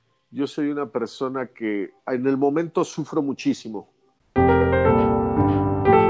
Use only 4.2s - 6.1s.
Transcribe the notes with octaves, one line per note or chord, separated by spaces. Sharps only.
F1 F2 C3 G4
A#4
A#4
C5
C2 A#2 G3 A#3 A4
A1 G2 D3 G3
A2 F3 A3 G4
A4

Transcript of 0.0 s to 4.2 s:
yo soy una persona que en el momento sufro muchísimo,